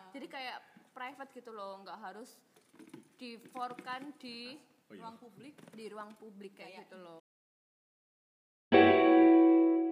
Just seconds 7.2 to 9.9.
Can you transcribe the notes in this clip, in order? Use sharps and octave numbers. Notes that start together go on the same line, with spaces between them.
E4 F#4 G4 B4 C#5 F#5